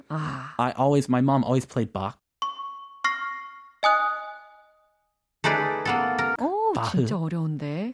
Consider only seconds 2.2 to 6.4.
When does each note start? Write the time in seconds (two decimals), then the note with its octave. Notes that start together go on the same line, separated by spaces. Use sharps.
2.42 C#6
3.04 C#6 F6 A#6 C7
3.83 D#5 G#5 D#6 F#6
5.44 A3 D#4 G#4 B4 D5
5.85 A#3 B3 A4
6.18 A#4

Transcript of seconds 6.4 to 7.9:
오, Bach. 진짜 어려운데.